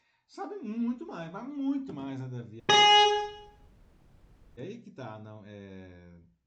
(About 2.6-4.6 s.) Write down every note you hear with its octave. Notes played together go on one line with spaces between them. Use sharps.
G#4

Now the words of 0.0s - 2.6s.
Sabem muito mais, mas muito mais, né, Davi?